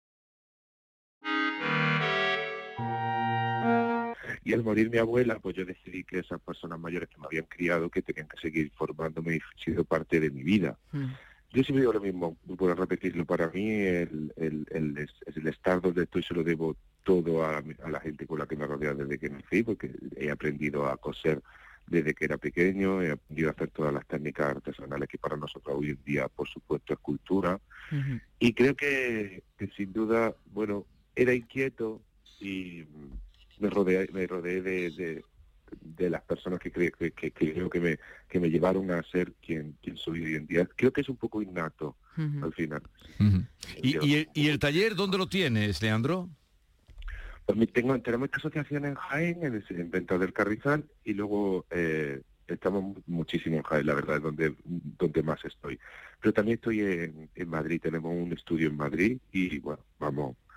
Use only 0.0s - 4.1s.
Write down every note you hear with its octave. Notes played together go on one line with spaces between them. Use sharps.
C#4 D#4 G#4
D#3 G3 A#3 B4
G4 A4 C#5 E5 F#5
A#2 A#4 G5 A#5
A#3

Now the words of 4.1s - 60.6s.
Y al morir mi abuela, pues yo decidí que esas personas mayores que me habían criado, que tenían que seguir formándome y siendo parte de mi vida. Mm. Yo siempre digo lo mismo, puedo repetirlo, para mí el, el, el, el estar donde estoy se lo debo todo a, la gente con la que me rodea desde que nací, porque he aprendido a coser desde que era pequeño, he aprendido a hacer todas las técnicas artesanales que para nosotros hoy en día, por supuesto, es cultura. Y creo que, que, sin duda, bueno, era inquieto y me rodeé, me rodeé de, de las personas que, creo que, creo que me, que me llevaron a ser quien, quien soy hoy en día. Creo que es un poco innato al final. ¿Y, el, taller dónde lo tienes, Leandro? Pues tengo, tenemos esta asociación en Jaén, en, el, Venta del Carrizal, y luego eh, estamos muchísimo en Jaén, la verdad, es donde, donde más estoy. Pero también estoy en, en Madrid, tenemos un estudio en Madrid y bueno, vamos